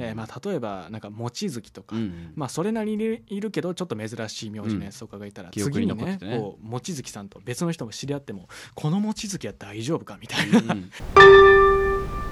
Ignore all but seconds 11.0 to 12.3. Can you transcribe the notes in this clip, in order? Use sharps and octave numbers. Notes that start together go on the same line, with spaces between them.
G4 D6 A6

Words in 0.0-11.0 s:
えーまあ、例えばなんか望月とか、うんまあ、それなりにいるけどちょっと珍しい名字のやつとかがいたら、次にね。ねこう望月さんと別の人も知り合ってもこの望月は大丈夫かみたいな、うん